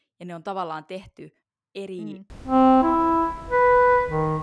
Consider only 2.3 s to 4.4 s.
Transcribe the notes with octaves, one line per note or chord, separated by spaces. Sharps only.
C4
E4
B4
D#3